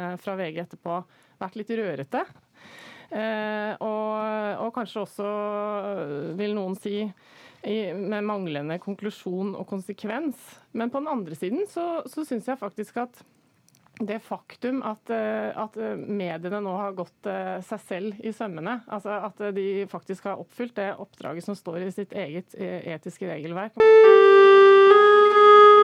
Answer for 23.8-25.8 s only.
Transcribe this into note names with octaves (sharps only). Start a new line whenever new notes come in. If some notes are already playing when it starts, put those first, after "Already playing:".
Already playing: A4
G4
G#4
G#4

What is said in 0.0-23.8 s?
fra VG etterpå, vært litt rørete. Eh, og, og, kanskje også, vil noen si, med manglende konklusjon og konsekvens. Men på den andre siden så, så syns jeg faktisk at det faktum at, eh, at, mediene nå har gått seg selv i sømmene. Altså at de faktisk har oppfylt det oppdraget som står i sitt eget etiske regelverk